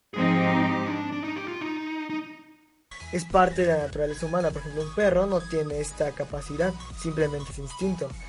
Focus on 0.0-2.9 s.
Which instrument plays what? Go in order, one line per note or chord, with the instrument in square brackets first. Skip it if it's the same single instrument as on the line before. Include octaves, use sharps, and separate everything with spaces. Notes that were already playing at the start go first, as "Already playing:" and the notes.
[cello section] G#2 F3 C4 D#4 [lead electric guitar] G#4
[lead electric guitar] G#4
G4
G4
D4
D4
D#4
G4
F4
D#4
D#4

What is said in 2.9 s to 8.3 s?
es parte de la naturaleza humana. Por ejemplo, un perro no tiene esta capacidad, simplemente es instinto.